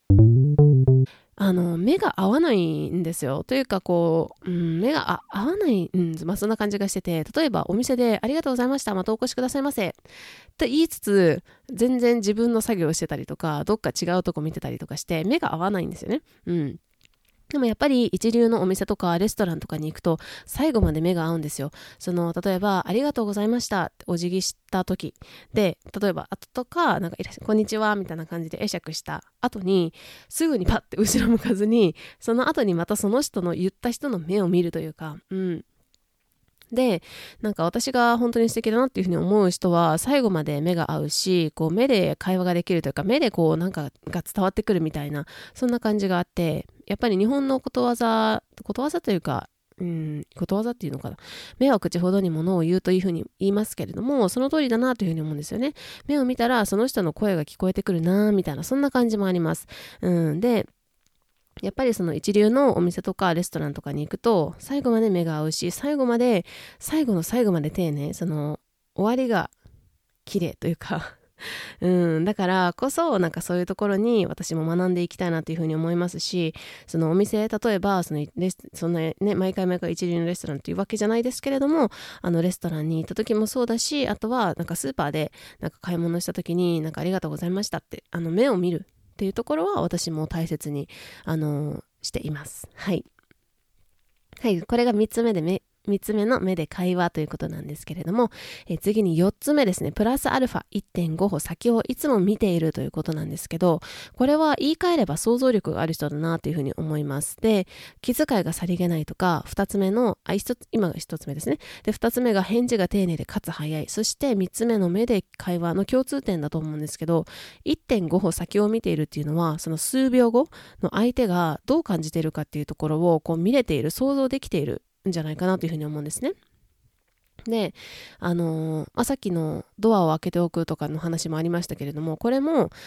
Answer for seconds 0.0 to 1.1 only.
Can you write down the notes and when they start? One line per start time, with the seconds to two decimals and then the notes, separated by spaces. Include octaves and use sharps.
0.10 G2
0.19 A2
0.27 A#2
0.36 C3
0.44 D3
0.59 D3
0.73 C3
0.88 C3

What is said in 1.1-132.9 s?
あの、目が合わないんですよ。というか、こう、うん、目が合わない、うん、まあ、そんな感じがしてて、例えばお店でありがとうございました、またお越しくださいませ。と言いつつ、全然自分の作業してたりとか、どっか違うとこ見てたりとかして、目が合わないんですよね。うん。でもやっぱり一流のお店とかレストランとかに行くと最後まで目が合うんですよ。その、例えば、ありがとうございましたってお辞儀した時で、例えば、後とか、なんかいらっしゃい、こんにちはみたいな感じで会釈した後に、すぐにパッて後ろ向かずに、その後にまたその人の言った人の目を見るというか、うん。で、なんか私が本当に素敵だなっていうふうに思う人は最後まで目が合うし、こう目で会話ができるというか、目でこうなんかが伝わってくるみたいな、そんな感じがあって、やっぱり日本のことわざ、ことわざというか、うん、ことわざっていうのかな。目は口ほどにものを言うというふうに言いますけれども、その通りだなというふうに思うんですよね。目を見たらその人の声が聞こえてくるなみたいな、そんな感じもあります。うん、で、やっぱりその一流のお店とかレストランとかに行くと、最後まで目が合うし、最後まで、最後の最後まで丁寧、その、終わりが綺麗というかうん、だからこそ、なんかそういうところに私も学んでいきたいなというふうに思いますし、そのお店、例えば、そのレス、そんなね、毎回毎回一流のレストランというわけじゃないですけれども、あのレストランに行った時もそうだし、あとはなんかスーパーでなんか買い物した時になんかありがとうございましたって、あの目を見るっていうところは私も大切に、あの、しています。はい。はい。これが三つ目で目、三つ目の目で会話ということなんですけれども、え次に四つ目ですね。プラスアルファ1.5歩先をいつも見ているということなんですけど、これは言い換えれば想像力がある人だなというふうに思います。で、気遣いがさりげないとか、二つ目の、あ、一つ、今が一つ目ですね。で、二つ目が返事が丁寧でかつ早い。そして三つ目の目で会話の共通点だと思うんですけど、1.5歩先を見ているっていうのは、その数秒後 の相手がどう感じているかっていうところをこう見れている、想像できているんじゃないかなというふうに思うんですね。で、あの、まあ、さっきのドアを開けておくとかの話もありましたけれども、これも、